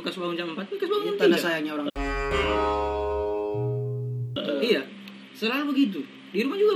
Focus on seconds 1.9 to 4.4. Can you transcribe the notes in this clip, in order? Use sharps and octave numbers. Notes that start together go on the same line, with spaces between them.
F1 C#3
C#2 C3 G3
G#2
B2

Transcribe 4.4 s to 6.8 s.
tua Iya. Selalu begitu. Di rumah juga